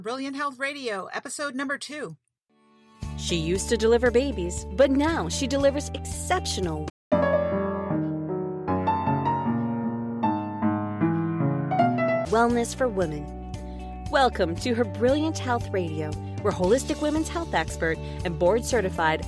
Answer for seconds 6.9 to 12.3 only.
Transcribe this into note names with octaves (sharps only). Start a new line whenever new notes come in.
F2 D5
C#5
D5
G3
D#3
F#3
F#2 G#5
A5
C#3 A5
A#5
A#2
A#2
G#2 A5
G#2
E3
C#3
F#5
B2 F5
E5
E5